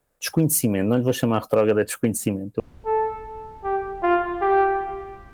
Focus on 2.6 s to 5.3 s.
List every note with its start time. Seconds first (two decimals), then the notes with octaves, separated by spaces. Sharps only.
2.85 A4
3.64 G4
4.03 F4
4.41 G4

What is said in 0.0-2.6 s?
desconhecimento, não lhe vou chamar retrógrada, é desconhecimento.